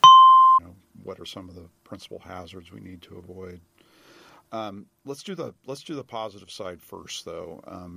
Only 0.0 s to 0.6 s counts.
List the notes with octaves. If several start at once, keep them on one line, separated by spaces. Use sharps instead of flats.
C6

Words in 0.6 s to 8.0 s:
know, what are some of the principal hazards we need to avoid. Um, let's do the let's do the positive side first, though, um,